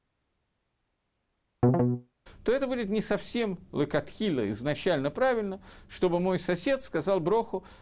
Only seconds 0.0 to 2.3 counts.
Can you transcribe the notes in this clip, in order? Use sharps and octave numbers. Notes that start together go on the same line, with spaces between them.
B2
C3
F3
B2